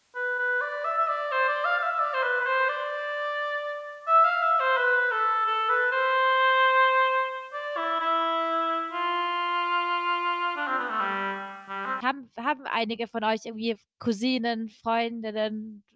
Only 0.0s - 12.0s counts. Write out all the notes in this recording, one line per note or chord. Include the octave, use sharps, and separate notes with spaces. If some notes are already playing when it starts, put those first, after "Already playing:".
B4
B4
D5
E5
E5
D5
C5
D5
F5
F5
E5
D5
C5
B4
B4
C5
D5
E5
F5
E5
C5
B4
A4
A4
B4
C5
D5
E4
E4
F4
D4
C4
B3
A3
G3
G3
C4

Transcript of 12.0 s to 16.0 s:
haben, haben einige von euch irgendwie Cousinen, Freundinnen,